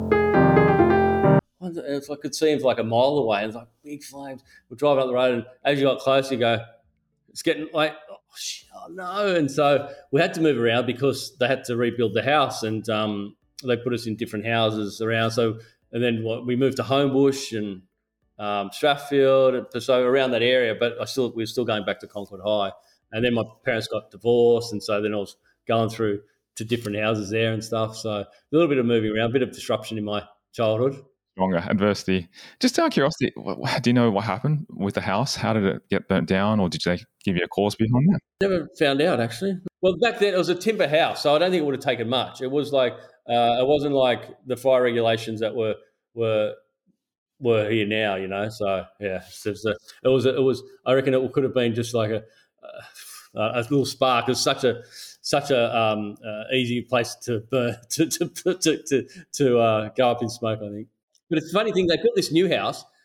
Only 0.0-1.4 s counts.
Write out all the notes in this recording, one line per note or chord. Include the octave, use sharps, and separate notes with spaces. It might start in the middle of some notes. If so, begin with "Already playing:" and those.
Already playing: F1
G#4
F2 C3 D#3 G3 G4
G#4
G4
F1 F4
G4
C3 D#3 G3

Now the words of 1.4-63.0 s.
it's like it seems like a mile away. And it's like big flames. We're driving up the road, and as you got closer, you go, it's getting like, oh, shit, oh no. And so we had to move around because they had to rebuild the house, and um, they put us in different houses around. So and then we moved to Homebush and um, Strathfield, so around that area. But I still we were still going back to Concord High, and then my parents got divorced, and so then I was going through to different houses there and stuff. So a little bit of moving around, a bit of disruption in my childhood stronger adversity. Just out of curiosity, do you know what happened with the house? How did it get burnt down, or did they give you a cause behind that? Never found out actually. Well, back then it was a timber house, so I don't think it would have taken much. It was like uh, it wasn't like the fire regulations that were were were here now, you know. So yeah, it was, it was, it was I reckon it could have been just like a a, a little spark. It's such a such a um, uh, easy place to burn to to to to, to uh, go up in smoke. I think. But it's funny thing, they built this new house,